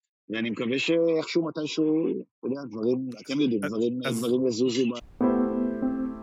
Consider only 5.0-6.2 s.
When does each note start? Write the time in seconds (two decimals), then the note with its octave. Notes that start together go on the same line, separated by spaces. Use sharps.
5.21 A3 B3 E4 G4 C5
5.51 B3
5.82 C4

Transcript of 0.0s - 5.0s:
ואני מקווה שאיכשהו מתישהו, אתה יודע, דברים, אתם יודעים, דברים, אז- דברים יזוזו